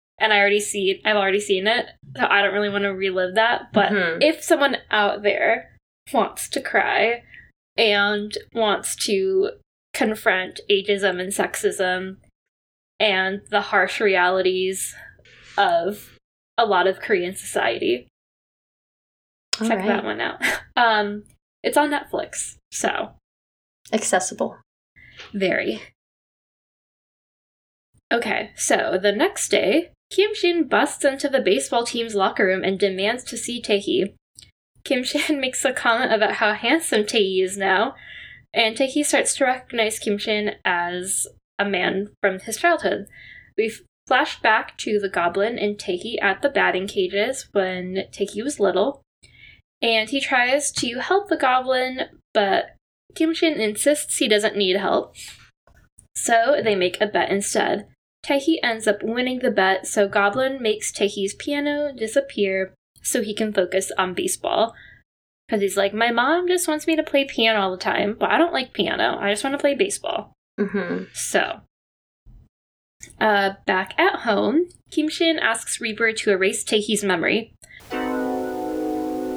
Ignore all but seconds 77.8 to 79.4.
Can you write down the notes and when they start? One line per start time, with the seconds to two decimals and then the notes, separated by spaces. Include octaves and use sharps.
77.90 C4 D#4 F#4 A4 B4 F#5